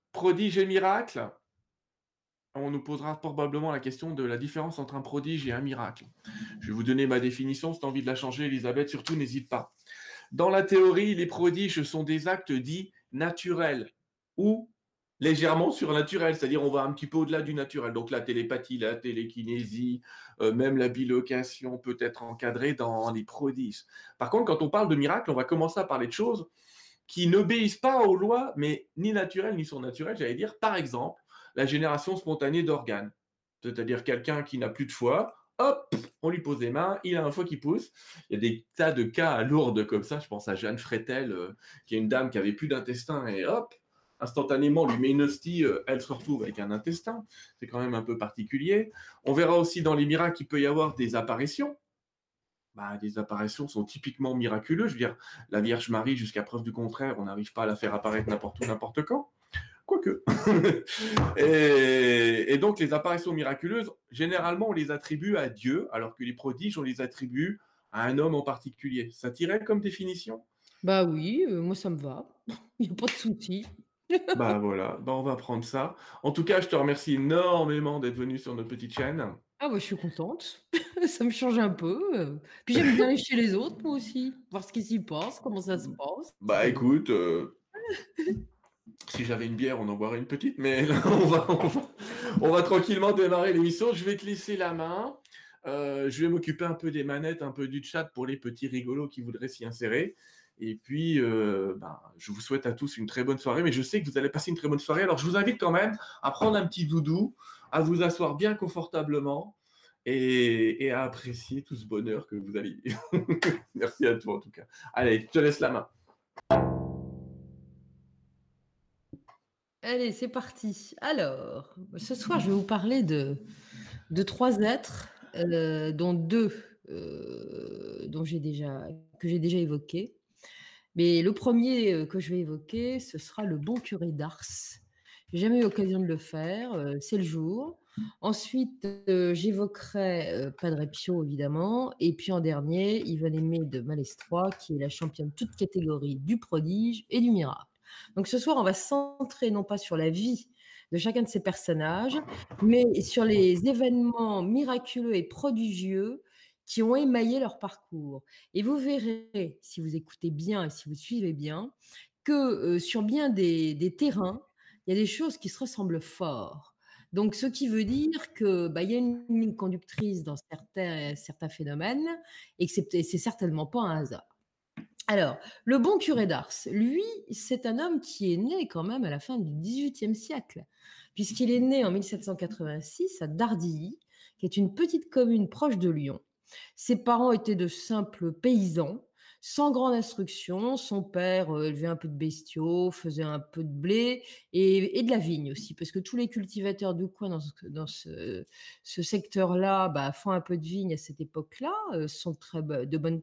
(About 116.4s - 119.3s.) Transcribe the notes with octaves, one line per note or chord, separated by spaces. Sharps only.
C2 F2 D#3 G#3 E5